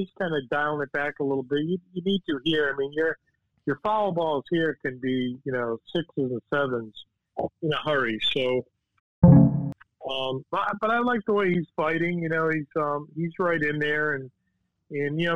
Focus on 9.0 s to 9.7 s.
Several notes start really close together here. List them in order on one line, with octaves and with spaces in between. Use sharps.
F3 C#3 C#4 A3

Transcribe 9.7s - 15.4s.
um, but, but I like the way he's fighting. You know, he's um, he's right in there, and and you know